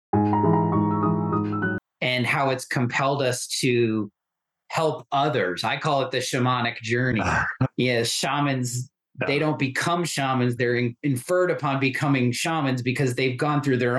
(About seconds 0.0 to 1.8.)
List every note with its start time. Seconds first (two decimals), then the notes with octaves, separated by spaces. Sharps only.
0.13 G#2 G#5
0.33 A#5
0.43 E3 G#3
0.53 A#5
0.72 G#2 C#6
0.91 E6
1.02 E3 G#3 D#6
1.32 G#2 D#6
1.52 E6
1.62 F#3 F#6